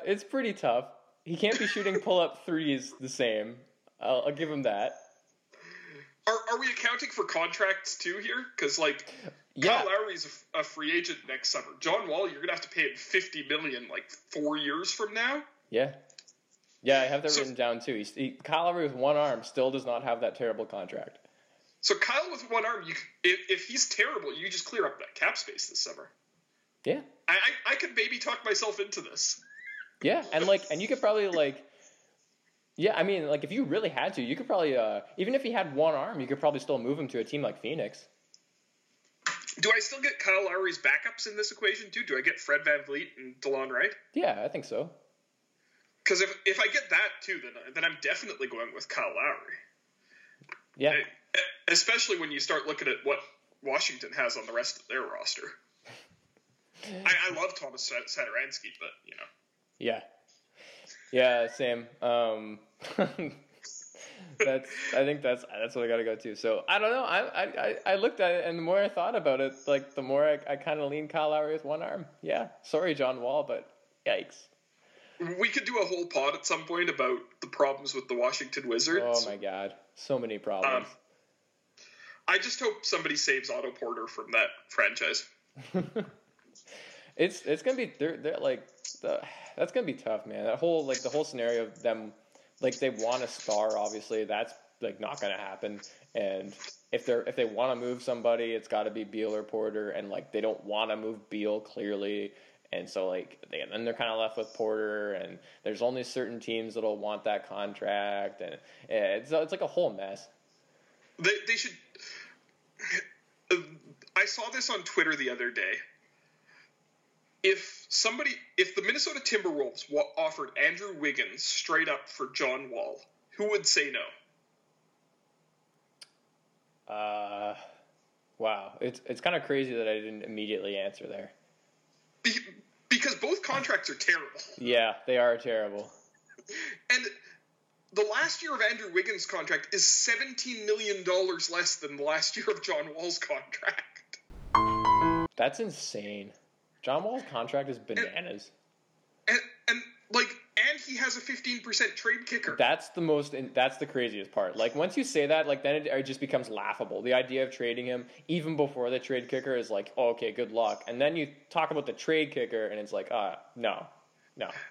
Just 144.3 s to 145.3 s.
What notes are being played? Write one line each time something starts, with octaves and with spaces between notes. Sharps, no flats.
A2 C6
B5
E3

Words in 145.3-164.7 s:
That's insane. John Wall's contract is bananas. And, and, and like and he has a 15% trade kicker. That's the most that's the craziest part. Like once you say that, like then it, it, just becomes laughable. The idea of trading him even before the trade kicker is like, oh, okay, good luck. And then you talk about the trade kicker and it's like, uh, no. No.